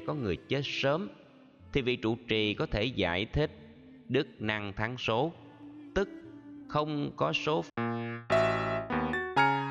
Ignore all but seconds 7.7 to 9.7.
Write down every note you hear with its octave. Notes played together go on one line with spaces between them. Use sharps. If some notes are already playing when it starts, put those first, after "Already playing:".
A#2
A1 F#4 E5
D#2 B3
F#4 A6
C#3 G#5 A#5 F6 G#6 C#7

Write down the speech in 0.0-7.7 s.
có người chết sớm thì vị trụ trì có thể giải thích đức năng thắng số. Tức không có số